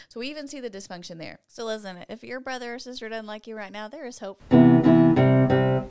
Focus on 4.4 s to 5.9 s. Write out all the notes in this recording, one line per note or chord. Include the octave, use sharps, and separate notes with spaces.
C3 E3 B3 E4
C3 E3 B3 E4
C3 G3 C4
C3 G3 C4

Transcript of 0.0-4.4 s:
So we even see the dysfunction there. So listen, if your brother or sister doesn't like you right now, there is hope